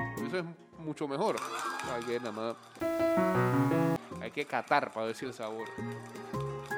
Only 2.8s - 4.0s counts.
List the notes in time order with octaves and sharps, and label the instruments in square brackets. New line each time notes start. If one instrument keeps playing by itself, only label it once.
[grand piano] E4
E4
F#3
B2
C#3
E3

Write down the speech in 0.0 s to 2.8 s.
Eso es mucho mejor. Hay que, nada más,